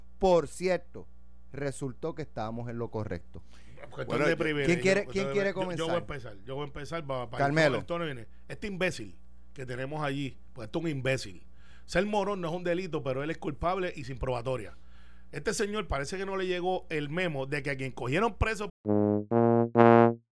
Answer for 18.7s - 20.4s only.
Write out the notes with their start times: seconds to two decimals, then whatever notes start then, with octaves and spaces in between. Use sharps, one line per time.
18.86 G#2
19.31 A#2
19.76 A#2